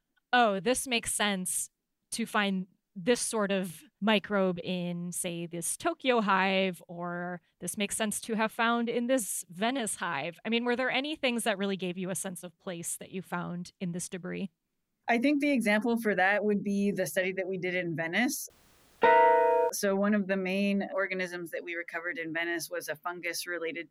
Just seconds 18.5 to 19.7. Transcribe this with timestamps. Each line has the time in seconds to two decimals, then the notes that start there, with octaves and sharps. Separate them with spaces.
19.03 A#4 B4 E5 A#5